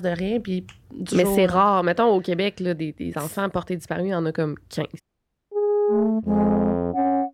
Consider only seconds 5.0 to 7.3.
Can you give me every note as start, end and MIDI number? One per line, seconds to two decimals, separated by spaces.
5.53 6.06 68
5.89 6.18 57
6.25 6.94 41
6.25 6.71 56
6.94 7.22 61
6.94 7.25 78